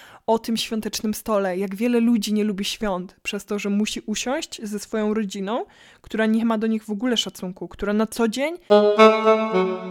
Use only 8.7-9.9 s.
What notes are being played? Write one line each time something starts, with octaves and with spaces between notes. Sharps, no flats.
G#3
A3
A3
F#3